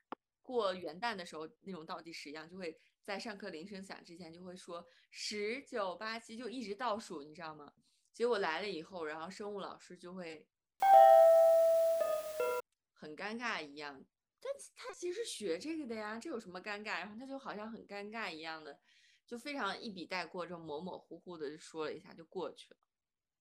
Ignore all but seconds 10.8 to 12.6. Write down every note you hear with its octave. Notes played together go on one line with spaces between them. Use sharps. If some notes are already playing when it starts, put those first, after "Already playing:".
G5
E5
D#5
B4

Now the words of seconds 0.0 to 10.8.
过元旦的时候那种倒计时一样，就会在上课铃声响之前就会说十九八七，就一直倒数，你知道吗？结果来了以后，然后生物老师就会